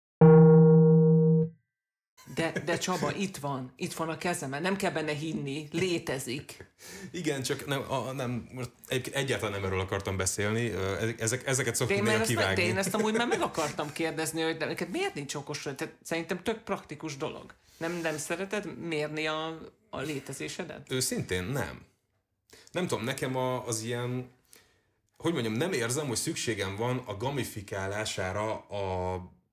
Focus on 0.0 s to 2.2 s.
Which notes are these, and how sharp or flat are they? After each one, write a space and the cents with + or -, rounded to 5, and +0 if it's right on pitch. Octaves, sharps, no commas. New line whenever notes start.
E3 +0 A#4 +10